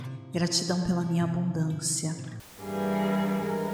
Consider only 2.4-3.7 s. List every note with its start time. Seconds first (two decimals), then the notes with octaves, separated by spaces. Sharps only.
2.61 G2 E3 G3 A#3 G#4
3.40 G2 E3 G#3 A#4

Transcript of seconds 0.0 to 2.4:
gratidão pela minha abundância,